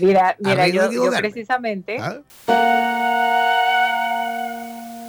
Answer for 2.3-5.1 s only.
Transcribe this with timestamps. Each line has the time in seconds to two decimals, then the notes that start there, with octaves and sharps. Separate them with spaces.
2.48 A#3 F5 F#5 A#5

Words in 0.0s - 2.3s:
Mira, mira yo, yo precisamente, ¿Ah?